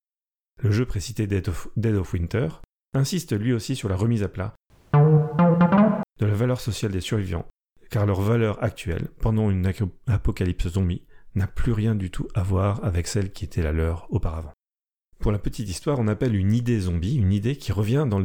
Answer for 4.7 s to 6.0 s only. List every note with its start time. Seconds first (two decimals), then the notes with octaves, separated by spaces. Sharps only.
4.94 D3
5.04 D#3
5.39 F3
5.49 E3
5.61 F3
5.72 G3
5.78 G#3
5.83 A3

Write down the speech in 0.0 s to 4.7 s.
Le jeu précité Dead of, Dead of Winter insiste lui aussi sur la remise à plat